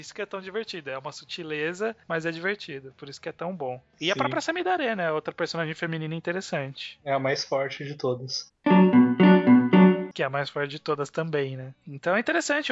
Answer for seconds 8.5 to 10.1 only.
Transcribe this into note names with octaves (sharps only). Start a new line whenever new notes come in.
F#3 D4
B2
F#3 D4
B2
F#3 D4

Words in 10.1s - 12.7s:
Que é a mais forte de todas também, né? Então é interessante.